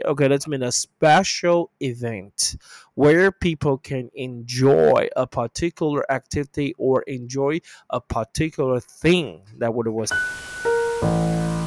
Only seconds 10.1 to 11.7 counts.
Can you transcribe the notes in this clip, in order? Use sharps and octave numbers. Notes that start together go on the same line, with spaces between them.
F#6
A#4
A1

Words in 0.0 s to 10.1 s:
OK，let's mean a special event where people can enjoy a particular activity or enjoy a particular thing that would was